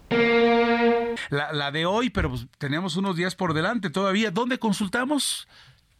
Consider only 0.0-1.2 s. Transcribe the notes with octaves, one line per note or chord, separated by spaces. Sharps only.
A#3